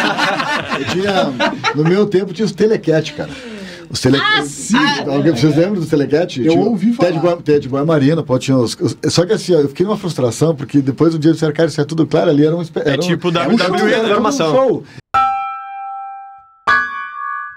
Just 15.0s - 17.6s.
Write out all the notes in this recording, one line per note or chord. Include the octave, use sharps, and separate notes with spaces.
G5 E6
C#6 D6 F#6 G#6